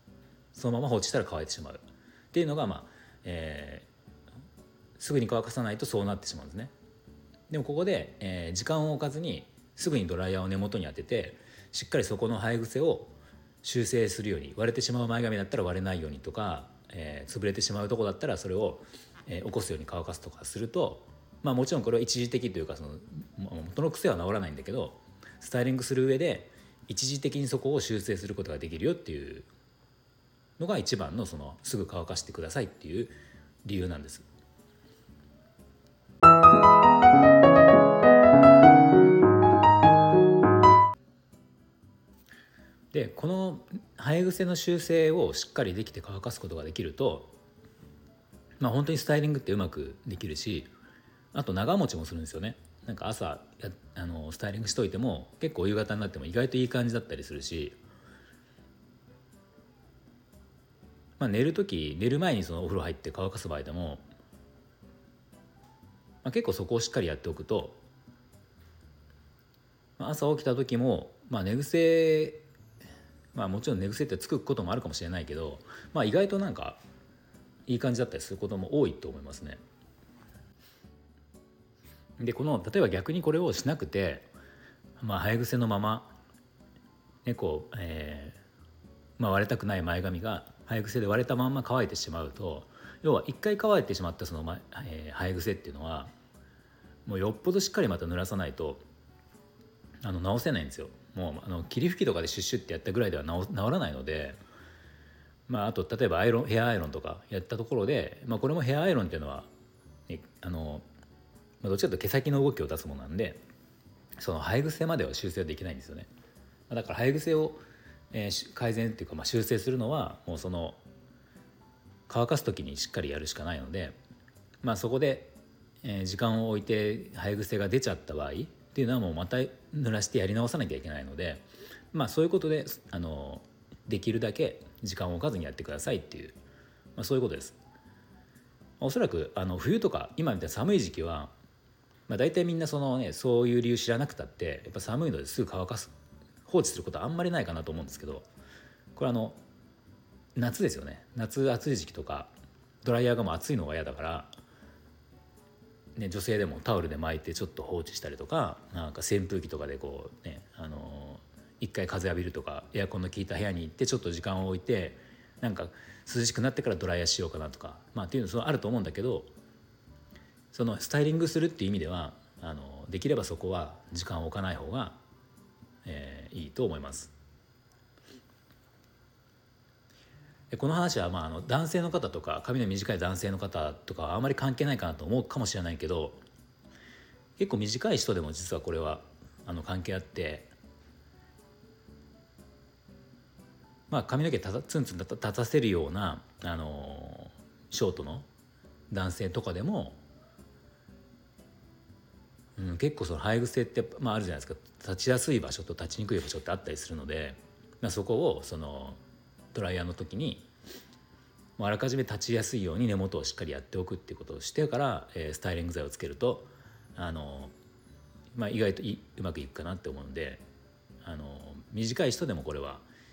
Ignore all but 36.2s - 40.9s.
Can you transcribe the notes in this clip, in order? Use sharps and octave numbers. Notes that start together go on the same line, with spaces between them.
E3 E6
D#6
G#3
B5
B3 A#5
F#5
C#3
D#5
E3 C#5
D#5
C#5
G#3
B3 D#5
E5
C#3
E5
D#3 F#5
F#3
G#2
G#5
G#2
A#5
D#3 G#5
F#3
G#2
B5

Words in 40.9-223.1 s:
でこの生え癖の修正をしっかりできて乾かすことができるとまあ本当にスタイリングってうまくできるしあと長持ちもするんですよねなんか朝やあのスタイリングしといても結構夕方になっても意外といい感じだったりするし、まあ、寝る時寝る前にそのお風呂入って乾かす場合でも、まあ、結構そこをしっかりやっておくと、まあ朝起きた時も、まあ、寝癖まあもちろん寝癖ってつくこともあるかもしれないけど、まあ、意外となんかいい感じだったりすることも多いと思いますね。でこの例えば逆にこれをしなくて、まあ、生え癖のまま、ねこうえーまあ、割れたくない前髪が生え癖で割れたまんま乾いてしまうと要は一回乾いてしまったその、まえー、生え癖っていうのはもうよっぽどしっかりまた濡らさないとあの直せないんですよ。もうあの霧吹きとかでシュッシュってやったぐらいでは治治らないので、まあ、あと例えばアイロンヘアアイロンとかやったところで、まあ、これもヘアアイロンっていうのは、ね、あの、まあ、どっちかというと毛先の動きを出すものなんでその生え癖までは修正できないんですよね。だから生え癖を、えー、改善っていうか、まあ、修正するのはもうその乾かす時にしっかりやるしかないので、まあ、そこで、えー、時間を置いて生え癖が出ちゃった場合っていうのはもうまた濡らしてやり直さなきゃいけないので、まあ、そういうことであのできるだけ時間を置かずにやってくださいっていう、まあ、そういうことです。おそらくあの冬とか今みたいな寒い時期は、まあ、大体みんなその、ね、そういう理由知らなくたってやっぱ寒いのですぐ乾かす放置することはあんまりないかなと思うんですけどこれあの夏ですよね。夏暑い時期とかドライヤーがもう暑いのが嫌だから、ね、女性でもタオルで巻いてちょっと放置したりとかなんか扇風機とかでこうねあの一回風浴びるとかエアコンの効いた部屋に行ってちょっと時間を置いてなんか涼しくなってからドライヤーしようかなとか、まあ、っていうのそあると思うんだけどそのスタイリングするっていう意味ではあのできればそこは時間を置かない方が、えー、いいと思います。この話はまああの男性の方とか髪の短い男性の方とかはあまり関係ないかなと思うかもしれないけど結構短い人でも実はこれはあの関係あってまあ髪の毛たツンツン立たせるようなあのショートの男性とかでも、うん、結構その生え癖って、まあ、あるじゃないですか立ちやすい場所と立ちにくい場所ってあったりするので、まあ、そこをそのドライヤーの時にあらかじめ立ちやすいように根元をしっかりやっておくっていうことをしてから、えー、スタイリング剤をつけるとあの、まあ、意外とうまくいくかなって思うんであの短い人でもこれは